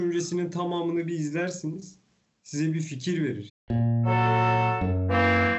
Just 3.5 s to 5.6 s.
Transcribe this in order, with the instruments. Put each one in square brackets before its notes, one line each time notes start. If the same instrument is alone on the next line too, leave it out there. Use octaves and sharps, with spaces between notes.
[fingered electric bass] A#2
[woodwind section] F#3 A4
[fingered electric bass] F#2
[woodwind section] E3 A#3 C4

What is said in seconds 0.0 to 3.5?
öncesinin tamamını bir izlersiniz. Size bir fikir verir.